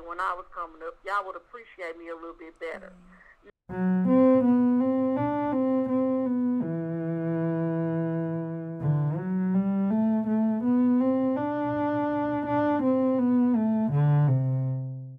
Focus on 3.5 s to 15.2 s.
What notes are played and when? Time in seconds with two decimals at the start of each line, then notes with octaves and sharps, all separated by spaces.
3.71 F#3
4.08 C4
4.44 B3
4.80 C4
5.17 D4
5.53 C4
5.89 C4
6.26 B3
6.62 E3
8.81 D3
9.17 F#3
9.54 G3
9.90 A3
10.27 A3
10.63 B3
11.00 C4
11.36 D4
12.46 D4
12.83 C4
13.18 B3
13.55 A3
13.91 D3
14.28 C3